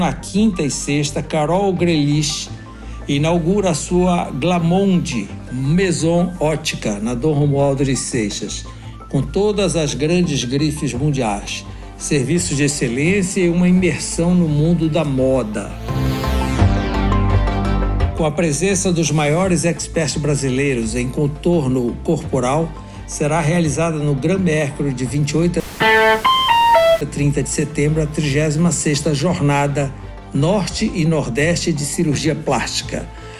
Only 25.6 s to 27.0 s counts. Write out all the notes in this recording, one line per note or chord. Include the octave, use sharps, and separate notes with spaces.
A3
C6
A#5
E5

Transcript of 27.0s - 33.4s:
a 30 de setembro a 36ª Jornada Norte e Nordeste de Cirurgia Plástica